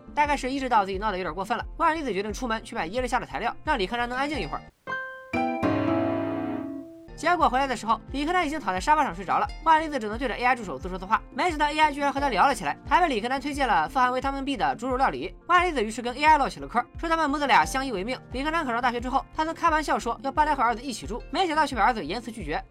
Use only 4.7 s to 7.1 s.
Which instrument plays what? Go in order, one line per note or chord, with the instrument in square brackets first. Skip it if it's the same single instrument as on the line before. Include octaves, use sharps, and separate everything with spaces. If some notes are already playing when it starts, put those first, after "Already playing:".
[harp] C5 C6 G6
[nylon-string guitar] B3 [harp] E4 [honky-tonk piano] G5 D7
[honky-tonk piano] E2 G#2 B2 [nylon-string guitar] C#4 D#4 C#5 [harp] C6
[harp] E4